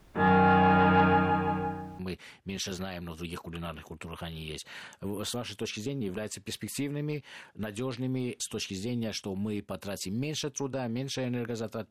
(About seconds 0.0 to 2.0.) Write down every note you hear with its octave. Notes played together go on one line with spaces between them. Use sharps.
F#2 D#3 G#5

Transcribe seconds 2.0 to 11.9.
мы меньше знаем, но в других кулинарных культурах они есть, с вашей точки зрения являются перспективными, надежными с точки зрения, что мы потратим меньше труда, меньше энергозатрат,